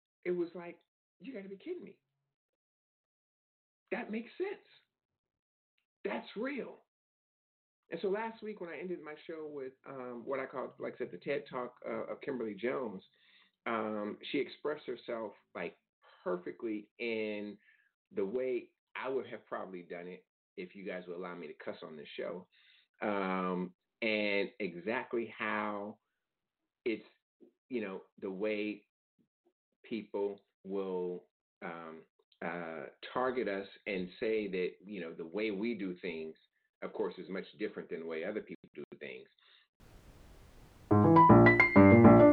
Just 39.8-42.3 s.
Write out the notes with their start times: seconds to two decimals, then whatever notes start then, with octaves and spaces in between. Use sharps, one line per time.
40.91 G#2
41.04 E3
41.16 B5
41.29 A#1
41.46 B6
41.60 C7
41.76 G2
41.91 A#2
42.04 A#1
42.20 D4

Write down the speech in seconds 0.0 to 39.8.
it was like, you got to be kidding me. That makes sense. That's real. And so last week when I ended my show with um, what I call, like I said, the TED Talk uh, of Kimberly Jones, um, she expressed herself like perfectly in the way I would have probably done it if you guys would allow me to cuss on this show, um, and exactly how it's you know the way people will um, uh, target us and say that you know the way we do things, of course, is much different than the way other people do things.